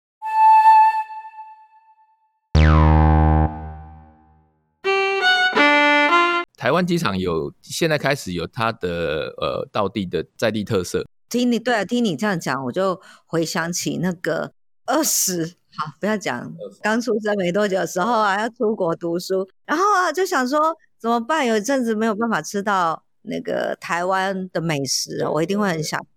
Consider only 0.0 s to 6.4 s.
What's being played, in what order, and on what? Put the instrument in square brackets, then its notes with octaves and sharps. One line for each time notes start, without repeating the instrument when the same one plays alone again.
[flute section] A5
[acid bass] D#2
[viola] G4
F#5
D4
F4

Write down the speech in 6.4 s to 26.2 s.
台湾机场有，现在开始有它的呃道地的在地特色。听你对啊，听你这样讲，我就回想起那个二十。好，不要讲刚出生没多久的时候啊，要出国读书，然后啊就想说怎么办？有一阵子没有办法吃到那个台湾的美食，我一定会很想。